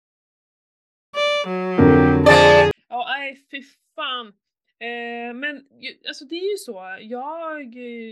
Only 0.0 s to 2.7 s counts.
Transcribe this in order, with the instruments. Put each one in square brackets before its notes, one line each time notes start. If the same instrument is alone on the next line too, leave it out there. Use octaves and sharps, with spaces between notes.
[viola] D5
F#3
[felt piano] F2 D3 A#4 [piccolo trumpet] G4
[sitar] F3 G#3 D5 [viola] G#4 [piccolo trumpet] A5